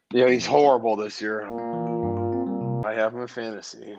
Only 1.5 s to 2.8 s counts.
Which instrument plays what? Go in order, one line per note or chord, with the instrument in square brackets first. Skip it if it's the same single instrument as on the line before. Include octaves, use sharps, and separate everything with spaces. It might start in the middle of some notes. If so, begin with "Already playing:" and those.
Already playing: [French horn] A#2
[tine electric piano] A#3
E3
F4
G2
F4
C4
[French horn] A#2 [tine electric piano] G3
[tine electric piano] C3